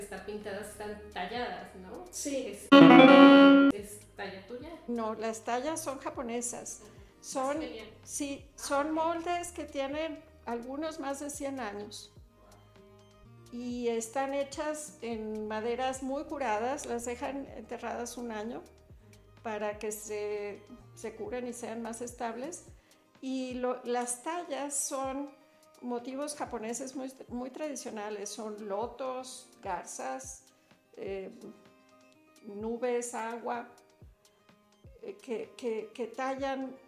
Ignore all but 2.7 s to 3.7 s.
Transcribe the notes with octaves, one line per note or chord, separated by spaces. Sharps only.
C#4
E3
B3
C4
C#4